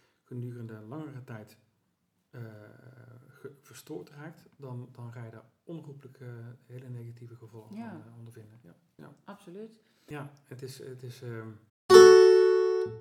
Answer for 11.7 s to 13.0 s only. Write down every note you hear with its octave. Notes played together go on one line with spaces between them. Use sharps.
F#4 A4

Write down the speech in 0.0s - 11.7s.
gedurende langere tijd eh, verstoord raakt, dan, dan ga je daar onroepelijk hele negatieve gevolgen Ja. van eh, ondervinden. Ja, ja. Absoluut. ja het, is, het, is, ehm,